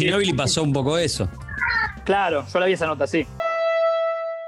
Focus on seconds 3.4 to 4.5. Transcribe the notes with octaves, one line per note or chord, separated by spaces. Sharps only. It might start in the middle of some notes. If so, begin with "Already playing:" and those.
Already playing: E5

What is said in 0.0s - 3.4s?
Ginóbili pasó un poco eso. Claro, yo la vi esa nota, sí.